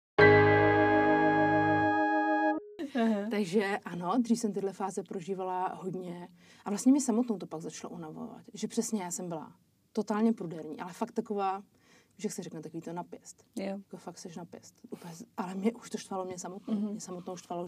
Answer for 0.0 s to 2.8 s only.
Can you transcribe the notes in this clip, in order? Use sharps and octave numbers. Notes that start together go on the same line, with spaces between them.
G#1 D#4 G#4 G#5 G6 B6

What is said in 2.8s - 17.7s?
Aha. Takže ano, dřív jsem tyhle fáze prožívala hodně. A vlastně mě samotnou to pak začalo unavovat. Že přesně já jsem byla totálně pruderní, ale fakt taková, že se řekne, takový to napěst. Jo. Jako fakt seš napěst. Úplně, ale mě už to štvalo mě samotnou. Mm-hmm. Mě samotnou štvalo,